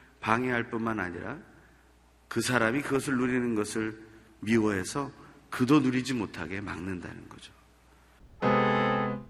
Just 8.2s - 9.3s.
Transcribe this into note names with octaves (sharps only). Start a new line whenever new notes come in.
C3 G#3 B3 C4 G#4 A4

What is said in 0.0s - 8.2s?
방해할 뿐만 아니라 그 사람이 그것을 누리는 것을 미워해서 그도 누리지 못하게 막는다는 거죠.